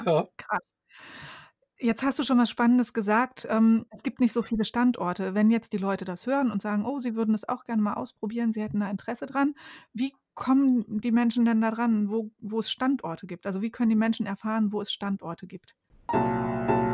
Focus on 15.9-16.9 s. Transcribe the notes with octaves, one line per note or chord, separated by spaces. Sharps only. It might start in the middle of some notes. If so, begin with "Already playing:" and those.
A#5
C2 A#2 F#3 A5
C2 A#2 F#3 A5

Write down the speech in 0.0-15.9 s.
ja. Krass. Jetzt hast du schon was Spannendes gesagt. Ähm, es gibt nicht so viele Standorte. Wenn jetzt die Leute das hören und sagen, oh, sie würden das auch gerne mal ausprobieren, sie hätten da Interesse dran, wie kommen die Menschen denn da dran, wo, wo es Standorte gibt? Also wie können die Menschen erfahren, wo es Standorte gibt?